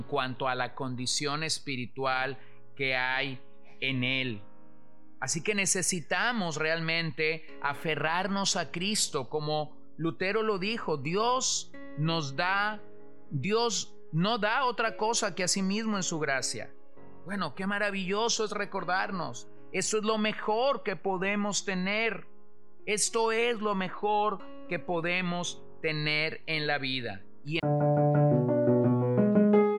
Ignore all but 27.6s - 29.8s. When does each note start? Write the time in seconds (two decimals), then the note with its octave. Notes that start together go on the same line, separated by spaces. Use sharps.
27.63 D3
27.80 D3
27.97 D3
28.15 D3
28.31 B2
28.48 D4
28.67 B2
28.84 B2
29.01 B3
29.17 G#3
29.35 G#3
29.53 G#4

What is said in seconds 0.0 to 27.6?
cuanto a la condición espiritual que hay en él. Así que necesitamos realmente aferrarnos a Cristo, como Lutero lo dijo, Dios nos da, Dios no da otra cosa que a sí mismo en su gracia. Bueno, qué maravilloso es recordarnos. Eso es lo mejor que podemos tener. Esto es lo mejor que podemos tener en la vida y